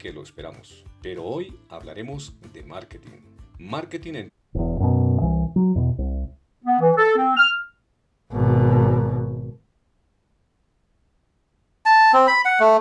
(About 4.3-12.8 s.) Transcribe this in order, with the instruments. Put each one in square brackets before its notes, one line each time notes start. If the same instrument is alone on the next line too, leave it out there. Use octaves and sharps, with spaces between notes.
[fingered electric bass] E1 E2
F#2 B2
C2 E3
F#3
E2 B2
C2
[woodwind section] B3
E3
A4
C4
F6
[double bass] G#1 B2
[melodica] A5
C4
B5
F#5
A3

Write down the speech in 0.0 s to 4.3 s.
que lo esperamos. Pero hoy hablaremos de marketing. Marketing en